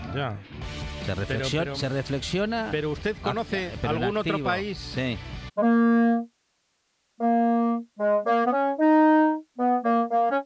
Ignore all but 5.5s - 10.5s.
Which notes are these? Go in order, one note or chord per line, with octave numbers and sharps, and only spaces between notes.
G#3
A#3
A#3
G#3
A#3
B3
C#4
D#4
B3
A#3
A#3
C#4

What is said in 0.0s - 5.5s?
Ya. Se, reflexiona, pero- se reflexiona. Pero usted conoce pero algún otro país Sí.